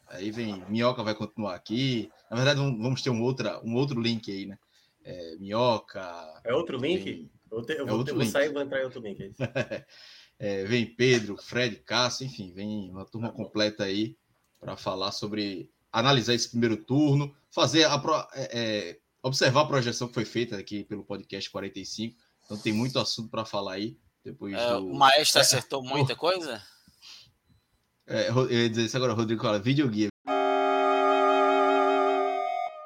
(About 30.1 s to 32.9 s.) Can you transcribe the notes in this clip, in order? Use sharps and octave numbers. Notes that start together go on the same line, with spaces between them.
C#4 G4 D#5 F5 F#5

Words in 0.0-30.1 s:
Aí vem Minhoca vai continuar aqui. Na verdade, vamos ter um, outra, um outro link aí, né? É, Minhoca. É outro link? Vem... Eu, te, eu, é vou, outro vou link. sair e vou entrar em outro link. É, vem Pedro, Fred, Cássio, enfim, vem uma turma completa aí para falar sobre analisar esse primeiro turno, fazer a é, é, observar a projeção que foi feita aqui pelo podcast 45. Então tem muito assunto para falar aí. Depois é, do... O maestro acertou muita coisa? É, eu ia dizer isso agora, Rodrigo fala, videoguia,